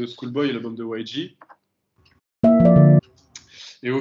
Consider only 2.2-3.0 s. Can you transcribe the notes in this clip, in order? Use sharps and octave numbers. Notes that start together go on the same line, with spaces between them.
A#3 E5
F3
D5
D3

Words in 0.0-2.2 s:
Schoolboy et l'album de YG.